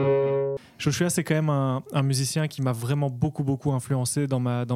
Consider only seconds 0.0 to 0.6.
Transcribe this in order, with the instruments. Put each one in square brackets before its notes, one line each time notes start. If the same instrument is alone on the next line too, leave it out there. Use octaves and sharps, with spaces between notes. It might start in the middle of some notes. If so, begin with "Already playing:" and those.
Already playing: [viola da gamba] C#3